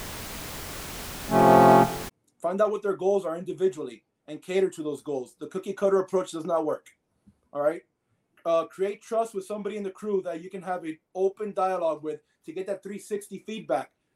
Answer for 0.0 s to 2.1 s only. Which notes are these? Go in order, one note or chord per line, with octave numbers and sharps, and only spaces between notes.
C3 F3 A3 C#4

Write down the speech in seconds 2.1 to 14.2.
Find out what their goals are individually and cater to those goals. The cookie cutter approach does not work. All right. Uh, create trust with somebody in the crew that you can have an open dialogue with to get that 360 feedback.